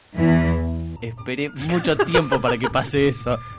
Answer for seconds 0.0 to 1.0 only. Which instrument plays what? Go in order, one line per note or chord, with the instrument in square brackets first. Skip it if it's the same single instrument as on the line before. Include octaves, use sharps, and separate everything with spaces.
[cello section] E2 E3